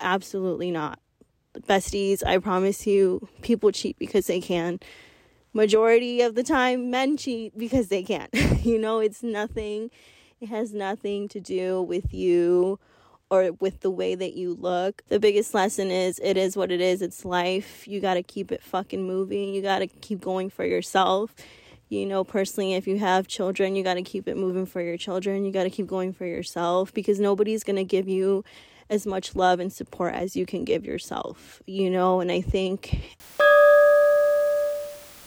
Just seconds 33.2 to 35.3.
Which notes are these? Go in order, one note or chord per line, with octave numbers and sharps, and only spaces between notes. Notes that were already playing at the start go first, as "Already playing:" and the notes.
D5 D#6 G#6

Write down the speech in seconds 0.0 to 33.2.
Absolutely not. Besties, I promise you, people cheat because they can majority of the time men cheat because they can't. you know, it's nothing it has nothing to do with you or with the way that you look. The biggest lesson is it is what it is. It's life. You got to keep it fucking moving. You got to keep going for yourself. You know, personally, if you have children, you got to keep it moving for your children. You got to keep going for yourself because nobody's going to give you as much love and support as you can give yourself, you know, and I think